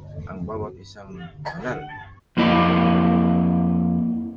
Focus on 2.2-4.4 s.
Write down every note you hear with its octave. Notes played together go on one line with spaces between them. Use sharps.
F2 A#3 E4 D#5